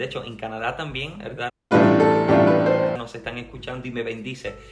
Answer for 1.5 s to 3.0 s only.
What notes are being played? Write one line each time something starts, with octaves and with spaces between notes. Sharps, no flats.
A1 A2 G3 D4 F4 B4
A4
A1 A2 G3 D4 F4 G4
B4
C5